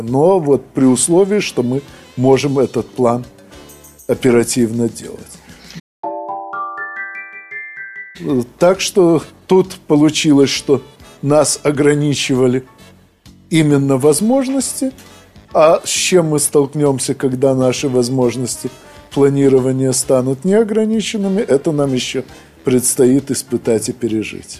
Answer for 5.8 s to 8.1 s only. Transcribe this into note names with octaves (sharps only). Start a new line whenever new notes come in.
E4 G4 D5 F5 A5
G5 B5
D6 F6
F6 A6
G6 B6
B6 D7
B6 D7
A6 C7
G6 B6
B6